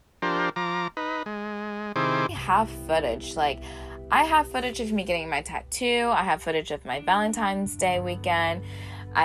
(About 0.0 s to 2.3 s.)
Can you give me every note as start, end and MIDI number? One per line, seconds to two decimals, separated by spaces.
0.22 0.49 53
0.22 0.49 62
0.22 0.49 67
0.22 0.49 70
0.22 0.49 72
0.56 0.88 53
0.56 0.88 82
0.56 0.88 86
0.97 1.23 63
0.97 1.23 71
1.26 1.92 56
1.96 2.26 48
1.96 2.26 51
1.96 2.26 64
1.96 2.26 68
1.96 2.26 72
1.96 2.26 86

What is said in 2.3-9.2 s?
have footage, like, I have footage of me getting my tattoo. I have footage of my Valentine's Day weekend. I